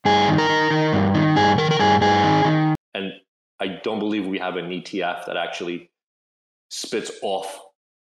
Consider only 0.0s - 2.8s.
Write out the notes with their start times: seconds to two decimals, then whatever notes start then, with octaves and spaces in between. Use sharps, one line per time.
0.05 G2 G#4
0.28 D#3
0.38 A#4
0.49 D#3
0.71 D#3
0.93 G2
1.14 D#3
1.36 G2 G#4
1.58 D#3 A#4
1.71 A#4
1.79 G2 G#4
2.01 G2 G#4
2.23 D#3
2.45 D#3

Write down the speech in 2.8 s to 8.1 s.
and I don't believe we have an ETF that actually spits off